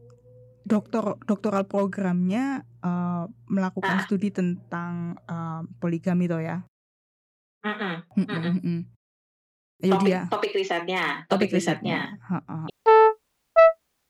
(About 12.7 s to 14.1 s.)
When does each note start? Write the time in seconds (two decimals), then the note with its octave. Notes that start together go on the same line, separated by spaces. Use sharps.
12.87 A4
13.56 E5